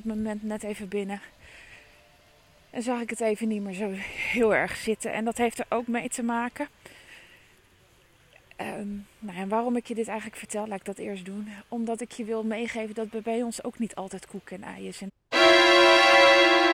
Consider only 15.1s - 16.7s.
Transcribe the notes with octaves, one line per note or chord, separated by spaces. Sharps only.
E4 F4 C#5 E5 G5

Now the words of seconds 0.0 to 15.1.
moment net even binnen. En zag ik het even niet meer zo heel erg zitten. En dat heeft er ook mee te maken. Um, nou, en waarom ik je dit eigenlijk vertel, laat ik dat eerst doen. Omdat ik je wil meegeven dat bij ons ook niet altijd koek en ei is. En